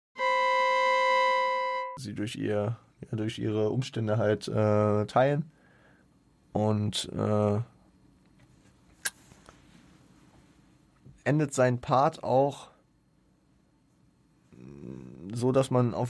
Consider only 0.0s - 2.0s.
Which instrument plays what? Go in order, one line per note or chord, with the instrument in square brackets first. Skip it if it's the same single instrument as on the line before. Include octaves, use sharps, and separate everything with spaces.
[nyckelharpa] C5 B5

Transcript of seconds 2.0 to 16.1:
sie durch ihr ja, durch ihre Umstände halt äh, teilen. Und äh, endet sein Part auch so, dass man auf